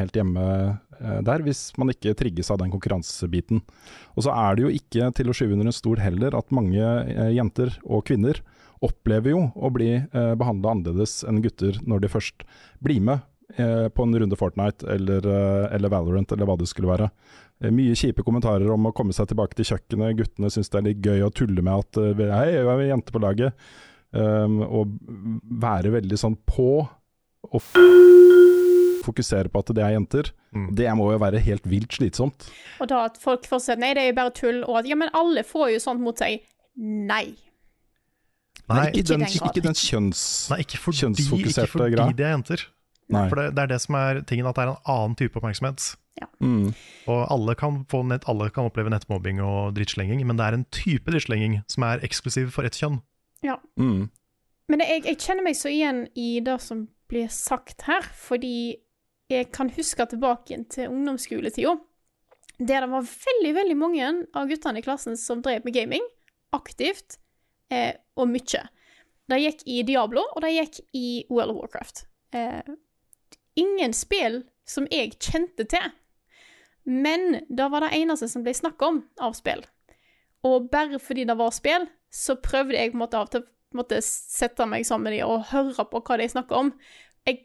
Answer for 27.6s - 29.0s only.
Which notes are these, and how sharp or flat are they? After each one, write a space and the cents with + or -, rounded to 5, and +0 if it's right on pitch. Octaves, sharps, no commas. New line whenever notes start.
F4 +40
F4 +30